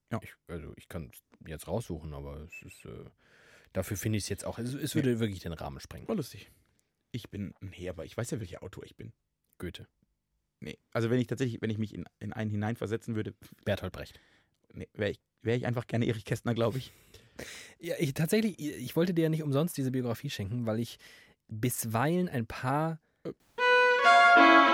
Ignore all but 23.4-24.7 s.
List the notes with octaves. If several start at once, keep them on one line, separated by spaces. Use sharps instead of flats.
B4
C#5 F5
C#4 E4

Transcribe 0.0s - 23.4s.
Ja. Ich, also ich kann es jetzt raussuchen, aber es ist äh, dafür finde ich es jetzt auch. Es, es würde wirklich den Rahmen sprengen. War lustig. Ich bin ein Heber. Ich weiß ja, welcher Autor ich bin. Goethe. Nee. Also wenn ich tatsächlich, wenn ich mich in, in einen hineinversetzen würde, Bertolt Brecht. nee, wäre ich, wär ich einfach gerne Erich Kästner, glaube ich. Ja, ich tatsächlich, ich wollte dir ja nicht umsonst diese Biografie schenken, weil ich bisweilen ein paar